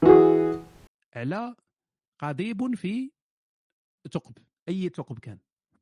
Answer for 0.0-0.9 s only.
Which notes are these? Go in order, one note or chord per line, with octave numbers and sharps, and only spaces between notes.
E3 F#4 G#4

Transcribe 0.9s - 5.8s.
على قضيب في ثقب أي ثقب كان.